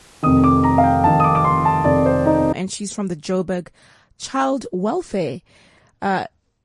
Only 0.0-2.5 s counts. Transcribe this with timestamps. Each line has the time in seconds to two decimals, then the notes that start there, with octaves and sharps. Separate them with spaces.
0.23 F1 F2 D#3 D#6
0.44 D6
0.64 A#5
0.78 F5
0.84 G5
1.04 F1 F2 D#3 A5
1.20 D#6
1.24 D6
1.35 D6
1.44 C6
1.65 A5
1.84 F1 F2 D#3 D5
2.06 C5
2.26 D#4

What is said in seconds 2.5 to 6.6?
and she's from the Joburg Child Welfare. Uh,